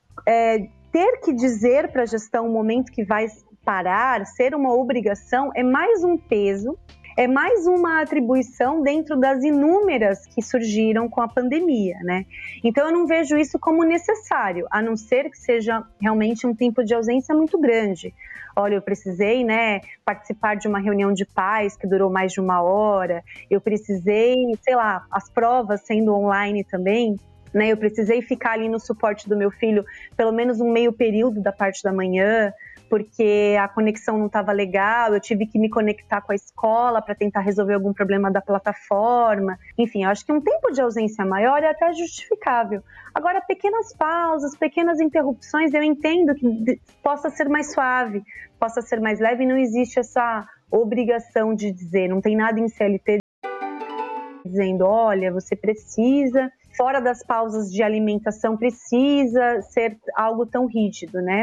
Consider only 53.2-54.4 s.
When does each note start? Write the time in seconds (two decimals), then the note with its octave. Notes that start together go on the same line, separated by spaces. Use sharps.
53.43 G4 B4 G5
53.61 D4 G4 G5
53.80 D4 A4 A5
53.89 B5
53.98 A4 B4 A5
54.16 C#4